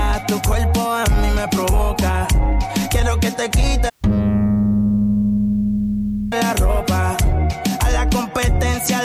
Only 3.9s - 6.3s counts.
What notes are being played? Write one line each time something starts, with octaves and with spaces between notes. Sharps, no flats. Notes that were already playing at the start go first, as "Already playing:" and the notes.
D#1 G#2